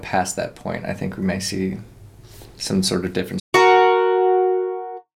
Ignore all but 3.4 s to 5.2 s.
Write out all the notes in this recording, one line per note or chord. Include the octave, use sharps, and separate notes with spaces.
F#4 A#4